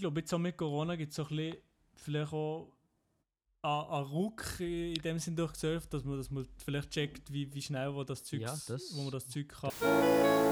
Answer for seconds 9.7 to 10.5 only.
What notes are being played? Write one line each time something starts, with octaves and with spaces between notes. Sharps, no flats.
A2 E3 A3 C#4 F4 A#4
B4
C#5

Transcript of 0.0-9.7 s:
glaube jetzt auch mit Corona gibt es so ein bisschen, vielleicht auch einen einen Ruck in dem Sinn durchgesurft, dass man, dass man vielleicht checkt, wie, wie schnell wo das Zeug, Ja, das- wo man das Zeug kann